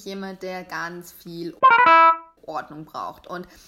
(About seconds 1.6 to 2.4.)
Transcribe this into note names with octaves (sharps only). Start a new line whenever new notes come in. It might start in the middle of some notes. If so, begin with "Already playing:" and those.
C5
A#4
B4
E4